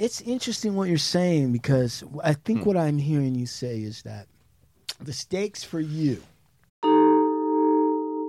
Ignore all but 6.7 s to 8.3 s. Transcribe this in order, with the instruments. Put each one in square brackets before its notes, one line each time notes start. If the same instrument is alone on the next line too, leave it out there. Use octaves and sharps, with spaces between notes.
[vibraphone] D#4 G4 A4 A#5